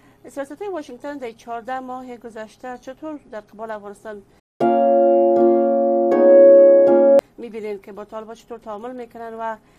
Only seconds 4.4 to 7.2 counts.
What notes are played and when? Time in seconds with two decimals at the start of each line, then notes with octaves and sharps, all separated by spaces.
4.60 A#3 C#4 F4 F5
5.36 A#3 C#4 F4
6.11 G#3 B3 D#4 C#5
6.87 A#3 C#4 F4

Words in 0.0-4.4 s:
سیاست واشنگتن در 14 ماه گذشته چطور در قبال افغانستان